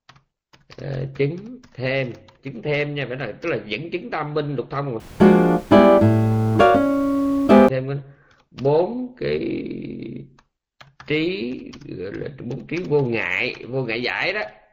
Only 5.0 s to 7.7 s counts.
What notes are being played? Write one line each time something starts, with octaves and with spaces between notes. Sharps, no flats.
F3 G#3 A#3 D4 F#4
G3 G#3 B3 E4 G4 D5
A2
F#4 A#4 C#5 D5 F5
C#4
G#3 B3 G4 C5 D#5 E5